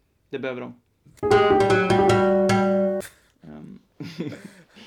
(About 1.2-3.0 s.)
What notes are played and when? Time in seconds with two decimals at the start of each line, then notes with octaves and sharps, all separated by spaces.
1.23 G#4
1.30 G#3 G4
1.50 G4
1.60 G3
1.70 F#3 G4
1.89 G3 F#4
1.99 G4
2.07 G3 F#4
2.49 G3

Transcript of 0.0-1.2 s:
Det behöver de.